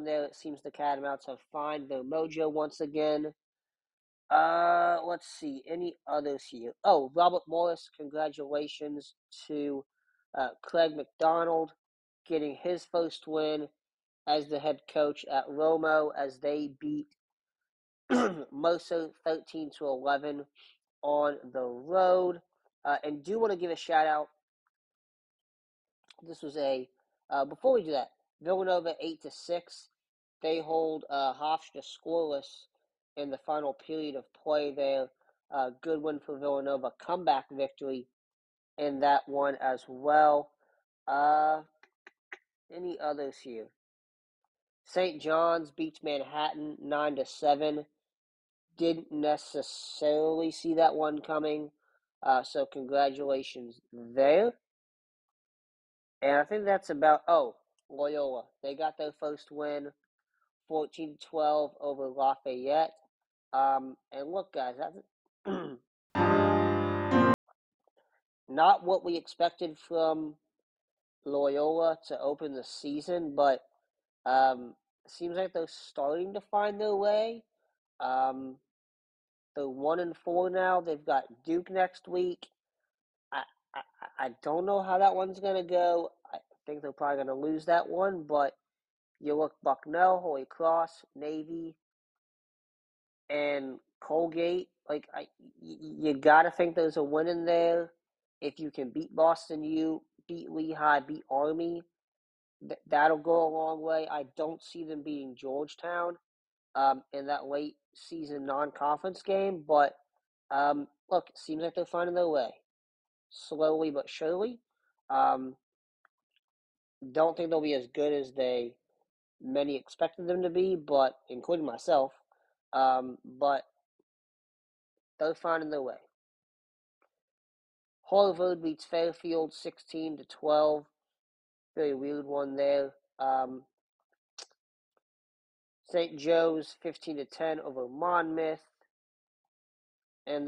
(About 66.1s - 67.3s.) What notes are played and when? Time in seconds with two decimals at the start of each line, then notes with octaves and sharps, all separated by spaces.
66.15 G2 F3 G#3
67.11 A#2 F3 C4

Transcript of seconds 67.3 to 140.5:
not what we expected from Loyola to open the season, but um, seems like they're starting to find their way. Um, they're one and four now. They've got Duke next week. I, I, I don't know how that one's gonna go. I think they're probably gonna lose that one, but you look Bucknell, Holy Cross, Navy, and Colgate. Like I, you gotta think there's a win in there. If you can beat Boston U, beat Lehigh, beat Army, th- that'll go a long way. I don't see them beating Georgetown um, in that late season non-conference game, but um, look, it seems like they're finding their way, slowly but surely. Um, don't think they'll be as good as they many expected them to be, but including myself. Um, but they're finding their way. Harvard beats Fairfield sixteen to twelve. Very weird one there. Um, St. Joe's fifteen to ten over Monmouth, and